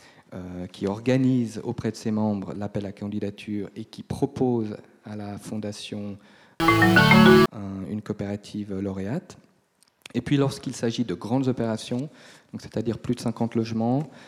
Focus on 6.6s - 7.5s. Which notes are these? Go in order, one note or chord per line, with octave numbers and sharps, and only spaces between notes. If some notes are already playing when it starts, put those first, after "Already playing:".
Already playing: E3
A2
F#3
D3 A3
F#3 A3
E3 F#4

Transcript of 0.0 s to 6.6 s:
euh, qui organise auprès de ses membres l'appel à candidature et qui propose à la fondation